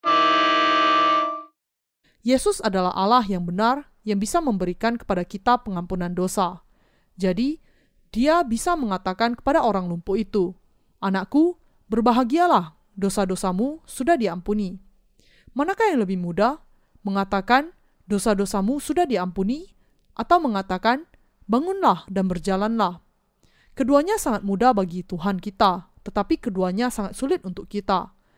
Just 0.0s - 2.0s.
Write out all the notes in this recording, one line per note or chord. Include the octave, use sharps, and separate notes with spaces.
D#4 E4 D6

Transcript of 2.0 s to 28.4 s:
Yesus adalah Allah yang benar yang bisa memberikan kepada kita pengampunan dosa. Jadi, dia bisa mengatakan kepada orang lumpuh itu, "Anakku, berbahagialah, dosa-dosamu sudah diampuni." Manakah yang lebih mudah? Mengatakan dosa-dosamu sudah diampuni atau mengatakan bangunlah dan berjalanlah. Keduanya sangat mudah bagi Tuhan kita, tetapi keduanya sangat sulit untuk kita.